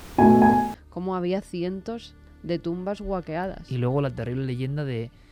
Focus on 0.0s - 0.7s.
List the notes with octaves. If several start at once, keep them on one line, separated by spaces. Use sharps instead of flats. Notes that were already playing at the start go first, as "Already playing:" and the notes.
B2 A3 G#5
G#5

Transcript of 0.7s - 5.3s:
cómo había cientos de tumbas guaqueadas. Y luego la terrible leyenda de